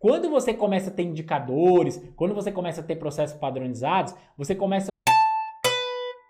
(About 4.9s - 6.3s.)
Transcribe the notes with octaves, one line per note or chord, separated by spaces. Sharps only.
A5
B4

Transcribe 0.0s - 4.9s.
Quando você começa a ter indicadores, quando você começa a ter processos padronizados, você começa